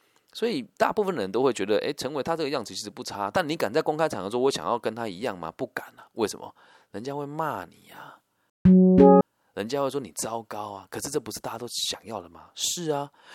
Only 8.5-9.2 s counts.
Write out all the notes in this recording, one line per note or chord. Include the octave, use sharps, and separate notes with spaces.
F#3
C#4 G#4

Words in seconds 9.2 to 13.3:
人家会说你糟糕啊。可是这不是大家都想要的吗？是啊，